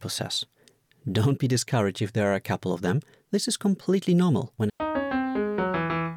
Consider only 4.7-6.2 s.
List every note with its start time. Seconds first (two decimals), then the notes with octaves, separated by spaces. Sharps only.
4.80 D#4
4.95 C#4
5.11 C4
5.35 G#3
5.58 F#3
5.74 E3
5.90 E3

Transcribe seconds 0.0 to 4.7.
possess. Don't be discouraged if there are a couple of them. This is completely normal when